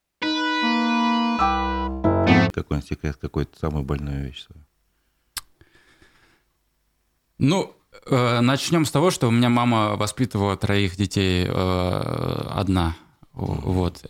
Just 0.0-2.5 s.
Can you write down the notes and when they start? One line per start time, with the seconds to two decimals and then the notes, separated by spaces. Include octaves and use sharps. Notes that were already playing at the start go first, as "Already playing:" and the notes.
0.22 D#4 B4
0.63 A#3
1.39 C2 G5 D6 E6
2.04 F#1 E4
2.27 F2 G#2 F3 A3 B3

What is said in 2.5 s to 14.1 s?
какой-нибудь секрет, какой-то самую больную вещь свою? Ну, э, начнем с того, что у меня мама воспитывала троих детей э, одна. Вот.